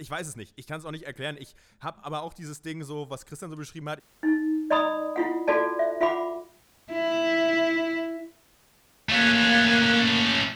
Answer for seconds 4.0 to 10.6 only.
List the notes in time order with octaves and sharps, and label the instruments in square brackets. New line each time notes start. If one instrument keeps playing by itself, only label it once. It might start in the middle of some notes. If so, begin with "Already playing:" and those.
[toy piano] D#4
D5 D#5 A#5 B5 D#6
E4 F4 F#5
F4 F#4 A4 D5 A5
E5
F4 E5 F#5 B5 D6
[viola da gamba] E4
[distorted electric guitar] A3 C#4 [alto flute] A#3 [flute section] F5 F#6 G#6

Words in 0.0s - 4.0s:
Ich weiß es nicht. Ich kann es auch nicht erklären. Ich habe aber auch dieses Ding so, was Christian so beschrieben hat.